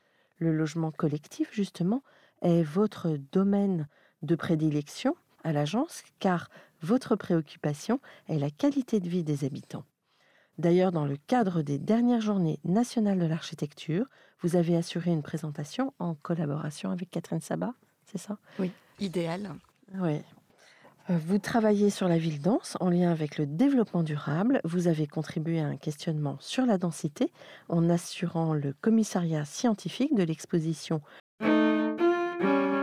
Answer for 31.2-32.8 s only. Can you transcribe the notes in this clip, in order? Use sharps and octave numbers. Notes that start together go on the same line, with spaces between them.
A3 D#4
F4
G3 C#4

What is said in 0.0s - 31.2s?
Le logement collectif, justement, est votre domaine de prédilection à l'agence car votre préoccupation est la qualité de vie des habitants. D'ailleurs, dans le cadre des dernières journées nationales de l'architecture, vous avez assuré une présentation en collaboration avec Catherine Sabat, c'est ça? Oui, idéal. Oui. Euh, vous travaillez sur la ville dense en lien avec le développement durable. Vous avez contribué à un questionnement sur la densité en assurant le commissariat scientifique de l'exposition